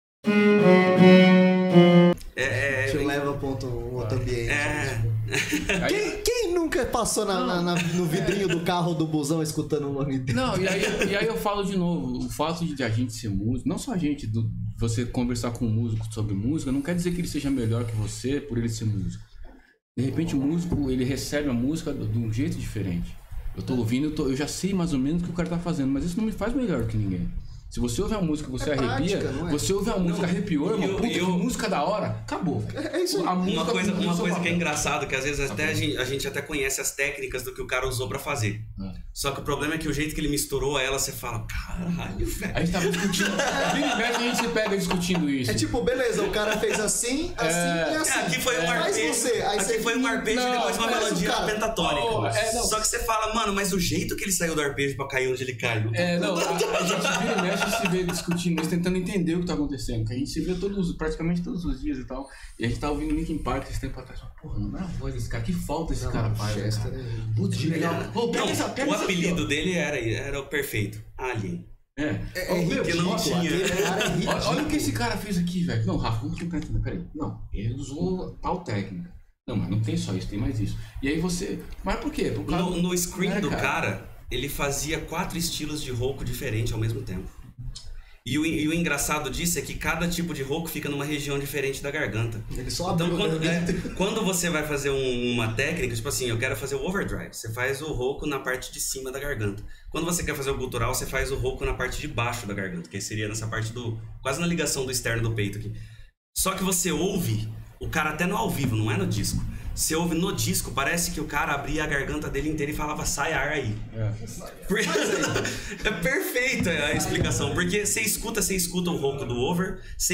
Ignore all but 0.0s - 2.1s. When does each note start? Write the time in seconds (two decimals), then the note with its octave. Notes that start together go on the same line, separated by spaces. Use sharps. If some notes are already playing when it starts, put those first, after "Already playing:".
0.25 G#3
0.62 F#3
0.99 F#3
1.71 F3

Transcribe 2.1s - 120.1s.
É, Te é, leva pra outro, um outro ambiente. é, Aí- Quem, quem nunca passou na- na- na- no vidrinho do carro do busão escutando o nome dele? Não, e aí, e aí eu falo de novo, o fato de a gente ser músico, não só a gente, do- você conversar com um músico sobre música, não quer dizer que ele seja melhor que você por ele ser músico. De repente o músico, ele recebe a música de um jeito diferente. Eu tô ouvindo, eu, tô- eu já sei mais ou menos o que o cara tá fazendo, mas isso não me faz melhor que ninguém. Se você ouve a música, você É arrepia, prática, não é? você ouve a música, arrepiou, irmão, eu- puta, que eu- música da hora, acabou. velho. É isso aí. A uma coisa, uma coisa que é papel. engraçado, que às vezes até a gente, a gente até conhece as técnicas do que o cara usou pra fazer. É. Só que o problema é que o jeito que ele misturou ela, você fala, caralho, velho. A gente tava discutindo, e mexe, a gente se pega discutindo isso. É tipo, beleza, o cara fez assim, assim É. e assim. É, aqui foi um Faz arpejo. você, aí aqui você foi um arpejo Não, e depois uma melodia cara. pentatônica. Oh, é, não. Só que você fala, mano, mas o jeito que ele saiu do arpejo pra cair onde ele caiu. É, não, a, a gente vira e mexe e se vê discutindo isso, tentando entender o que tá acontecendo. Que a gente se vê todos, praticamente todos os dias e tal. E a gente tá ouvindo Linkin Park esse tempo atrás. Porra, não é a voz desse cara. Que falta esse cara faz, né, Chester cara? é- Putz, que legal. Ô, pega Não, essa, pega o essa aqui, apelido ó. dele era, era o perfeito. Alien. É. É, é meu, que não tinha. cara é Olha, olha o que esse cara fez aqui, velho. Não, Rafa, vamos tentar entender. Peraí. Não, ele usou tal técnica. Não, mas não tem só isso, tem mais isso. E aí você. Mas por quê? Por causa No, no screen É, do cara, ele fazia quatro estilos de rouco diferentes ao mesmo tempo. E o, e o engraçado disso é que cada tipo de rouco fica numa região diferente da garganta. Ele só Então, abriu quando, né? quando você vai fazer um- uma técnica, tipo assim, eu quero fazer o overdrive, você faz o rouco na parte de cima da garganta. Quando você quer fazer o gutural, você faz o rouco na parte de baixo da garganta, que seria nessa parte do. quase na ligação do externo do peito aqui. Só que você ouve, o cara até no ao vivo, não é no disco. Você ouve no disco, parece que o cara abria a garganta dele inteira e falava, sai ar aí. Por- é perfeita a explicação, porque você escuta, você escuta o rouco do over, você